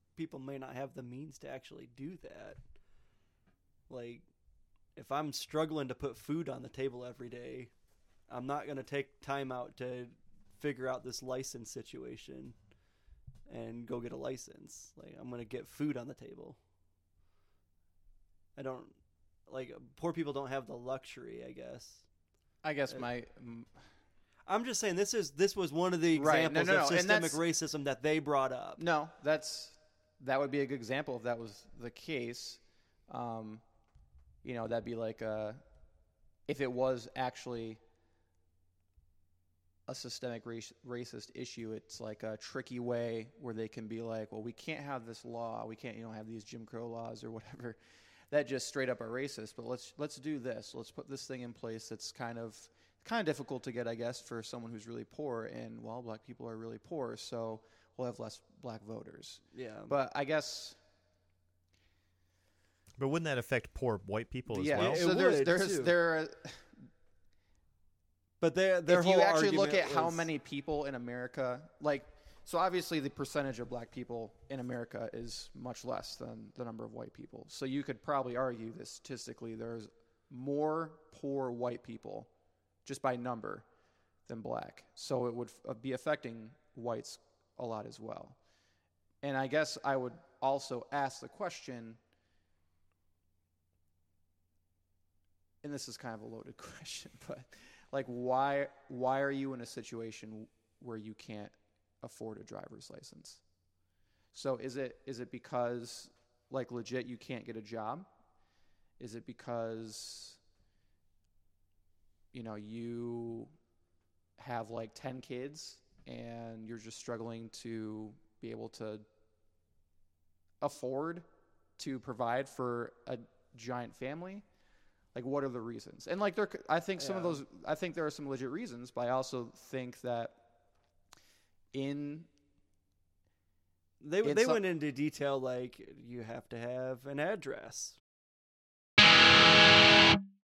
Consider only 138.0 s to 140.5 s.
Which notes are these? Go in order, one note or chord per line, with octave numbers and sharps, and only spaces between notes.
E3 G#3